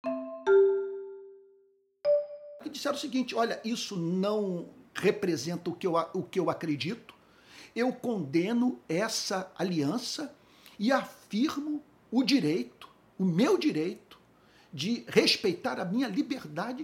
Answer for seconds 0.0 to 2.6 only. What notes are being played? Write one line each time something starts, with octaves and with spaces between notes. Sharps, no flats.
C4 E5
G4 A5 F6
D5